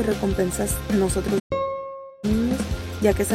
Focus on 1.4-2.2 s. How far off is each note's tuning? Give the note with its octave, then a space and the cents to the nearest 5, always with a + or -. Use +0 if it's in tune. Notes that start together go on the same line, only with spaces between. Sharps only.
C#5 -35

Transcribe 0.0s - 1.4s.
recompensas nosotros